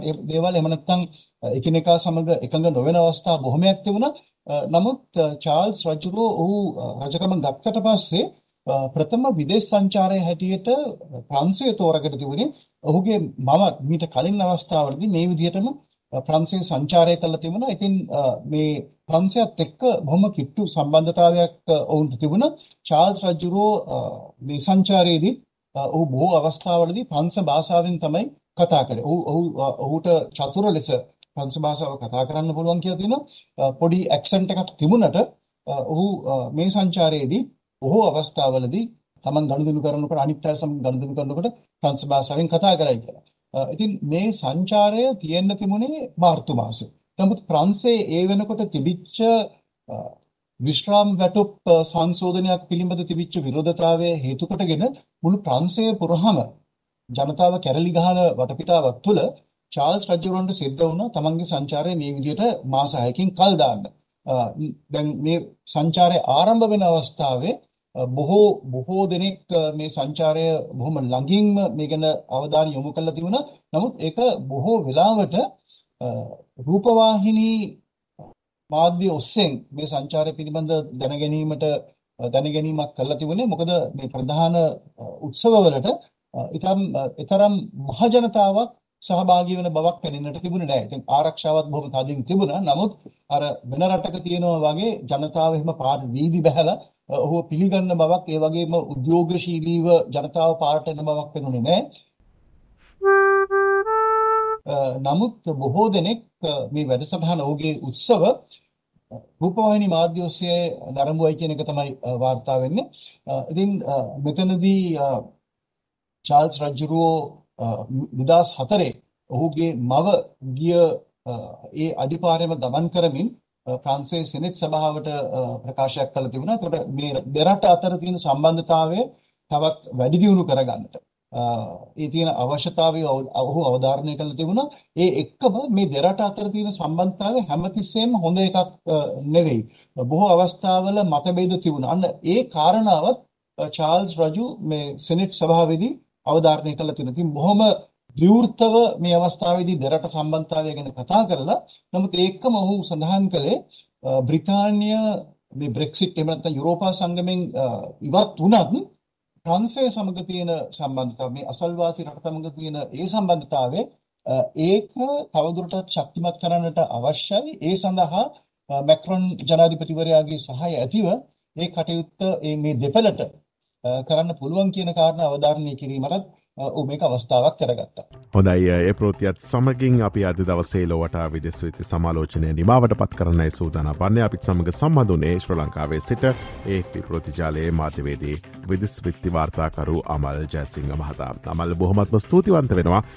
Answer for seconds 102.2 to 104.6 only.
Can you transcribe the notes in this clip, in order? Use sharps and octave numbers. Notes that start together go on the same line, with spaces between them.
G4
G4
A4